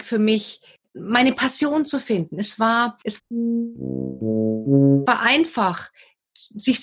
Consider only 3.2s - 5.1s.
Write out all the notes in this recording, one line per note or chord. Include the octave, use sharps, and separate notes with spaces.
A#3
C2
A2
C#3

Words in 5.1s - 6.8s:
war einfach, sich